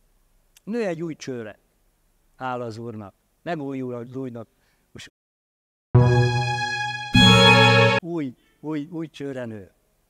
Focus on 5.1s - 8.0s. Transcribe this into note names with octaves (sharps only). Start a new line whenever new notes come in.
B2 G#5
A#2 F#3 B3 A4 A#4 C#5 G#5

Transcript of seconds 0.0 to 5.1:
Nő egy új csőre. Hála az Úrnak. Megújul az újnak. Most